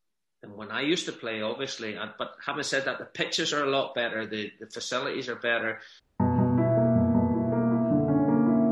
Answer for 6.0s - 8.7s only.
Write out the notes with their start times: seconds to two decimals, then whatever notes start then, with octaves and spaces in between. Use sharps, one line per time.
6.20 B2
6.38 B2
6.57 E4
6.77 A#3
6.95 B2
7.14 B2
7.34 E4
7.52 A#3
7.71 E4
7.90 D3
8.08 C#4
8.28 A#3
8.46 E4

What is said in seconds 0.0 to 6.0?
than when I used to play, obviously. But having said that, the pitches are a lot better, the, the facilities are better,